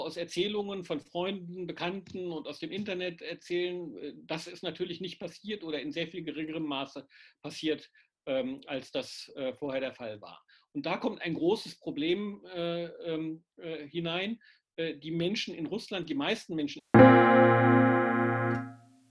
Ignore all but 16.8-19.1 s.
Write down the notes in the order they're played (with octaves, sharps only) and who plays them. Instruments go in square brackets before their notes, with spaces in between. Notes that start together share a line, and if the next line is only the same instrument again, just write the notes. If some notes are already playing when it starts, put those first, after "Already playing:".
[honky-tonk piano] A#2 C4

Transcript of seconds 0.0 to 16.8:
aus Erzählungen von Freunden, Bekannten und aus dem Internet erzählen. Äh, das ist natürlich nicht passiert oder in sehr viel geringerem Maße passiert, ähm, als das äh, vorher der Fall war. Und da kommt ein großes Problem ähm, hinein. Die Menschen in Russland, die meisten Menschen